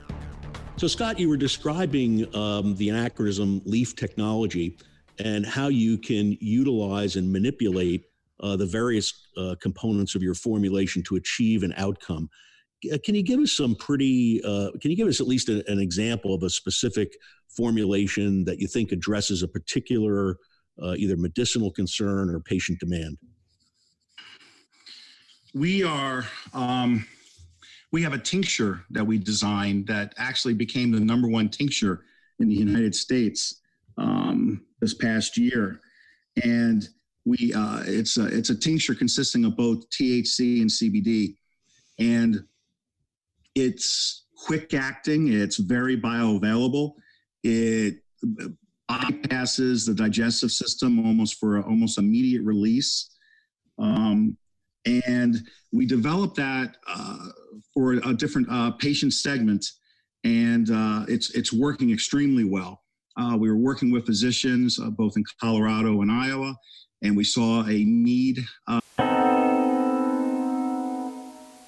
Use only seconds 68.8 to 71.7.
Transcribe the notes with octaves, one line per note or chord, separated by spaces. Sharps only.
B3 C4 D#4 A4